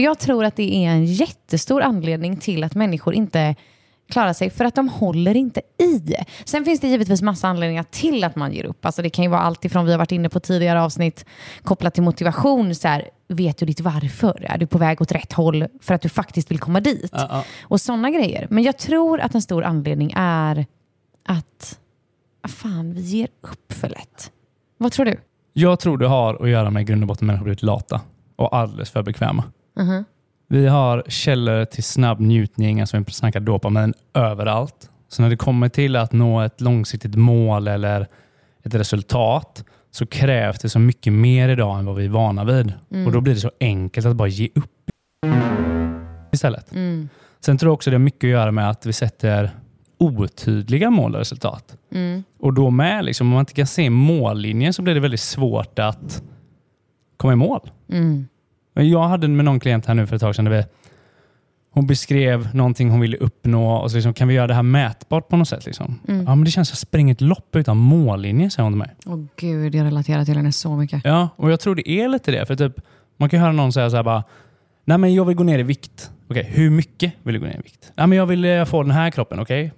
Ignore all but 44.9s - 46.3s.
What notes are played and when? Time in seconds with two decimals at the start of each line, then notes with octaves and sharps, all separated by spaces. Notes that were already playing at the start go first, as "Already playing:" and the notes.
45.23 D#3
45.32 B2
45.41 A#2
45.49 G#2
45.58 E2